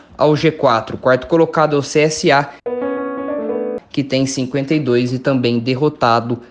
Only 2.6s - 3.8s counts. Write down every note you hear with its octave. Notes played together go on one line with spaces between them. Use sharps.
B3
C#4
C#4
C#4
D4
A3
B3